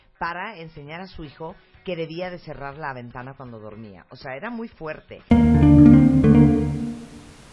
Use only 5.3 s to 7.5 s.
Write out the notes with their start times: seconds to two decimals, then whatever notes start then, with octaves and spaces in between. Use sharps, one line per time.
5.31 D#2 A#3
5.54 D3
5.63 D4
5.78 D3
5.86 A#3
5.93 C4
6.02 D#2
6.24 D3 A3
6.35 A#3